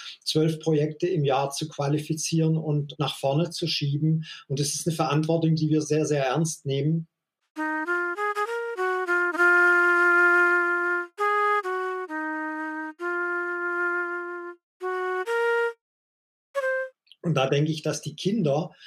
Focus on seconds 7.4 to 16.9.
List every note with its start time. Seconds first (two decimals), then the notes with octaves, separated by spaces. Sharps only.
7.56 D#4
7.86 F4
8.16 G#4
8.35 G#4
8.47 A#4
8.77 F#4
9.07 F4
9.33 D#4
9.38 F4
11.18 G#4
11.64 F#4
12.08 D#4
12.99 F4
14.81 F#4
15.26 A#4
16.55 C#5
16.62 C5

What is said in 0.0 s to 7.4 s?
zwölf Projekte im Jahr zu qualifizieren und nach vorne zu schieben. Und das ist eine Verantwortung, die wir sehr, sehr ernst nehmen.